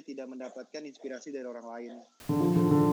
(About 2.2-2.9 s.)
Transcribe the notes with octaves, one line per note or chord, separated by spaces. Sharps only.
D3
F3
D3
D3